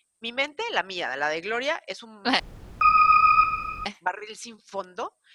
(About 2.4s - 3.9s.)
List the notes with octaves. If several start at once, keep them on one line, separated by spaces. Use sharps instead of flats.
D#6